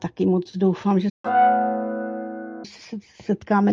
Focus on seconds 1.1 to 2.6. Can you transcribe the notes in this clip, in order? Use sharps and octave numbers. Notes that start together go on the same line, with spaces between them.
A2 B3 F5 F#5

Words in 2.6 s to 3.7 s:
se setkáme